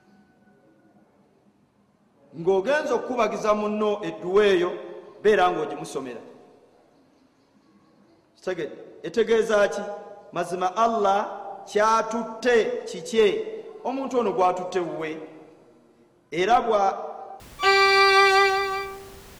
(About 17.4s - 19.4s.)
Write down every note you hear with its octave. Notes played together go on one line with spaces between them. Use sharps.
G4 D6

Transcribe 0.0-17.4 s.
ng'ogenza okukubagiza munno edduwa eyo beera ng'ogimusomera. Tegedde etegeeza ki? Mazima allah kyatutte kikye omuntu ono gwatutte wuwe era bwa